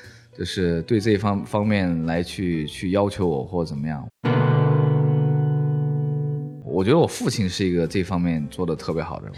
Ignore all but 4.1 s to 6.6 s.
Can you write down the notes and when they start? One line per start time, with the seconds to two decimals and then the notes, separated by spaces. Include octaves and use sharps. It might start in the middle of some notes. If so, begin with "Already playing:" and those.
4.25 B2 D3 A#3 B3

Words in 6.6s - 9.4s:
我觉得我父亲是一个这方面做的特别好的人。